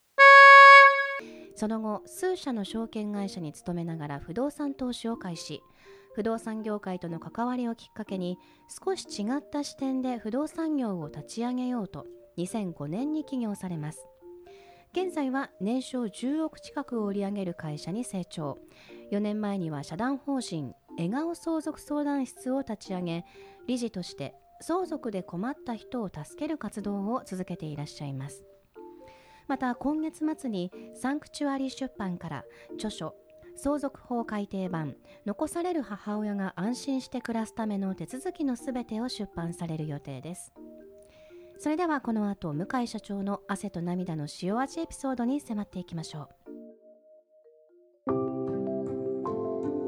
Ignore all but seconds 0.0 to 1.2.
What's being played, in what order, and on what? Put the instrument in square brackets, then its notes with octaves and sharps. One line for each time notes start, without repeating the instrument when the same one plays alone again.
[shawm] C#5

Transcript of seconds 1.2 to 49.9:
その後数社の証券会社に勤めながら不動産投資を開始。不動産業界との関わりをきっかけに少し違った視点で不動産業を立ち上げようと 2005年に起業されます。現在は年商10億近くを売り上げる会社に成長。4年前には社団法人笑顔相続相談室を立ち上げ 理事として相続で困った人を助ける活動を続けていらっしゃいます。また今月末にサンクチュアリ出版から著書相続法改定版残される母親が安心して暮らすための手続きのすべてを出版される予定です。それではこの後向井社長の汗と涙の塩味エピソードに迫っていきましょう。